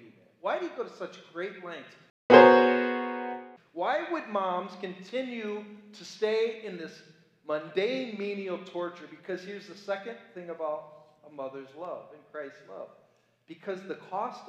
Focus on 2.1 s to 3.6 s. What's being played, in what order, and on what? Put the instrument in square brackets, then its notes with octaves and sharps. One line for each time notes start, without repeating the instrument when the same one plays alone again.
[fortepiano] B3 F#4 G#4 A#4 C5 C#5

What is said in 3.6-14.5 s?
Why would moms continue to stay in this mundane menial torture? Because here's the second thing about a mother's love and Christ's love. Because the cost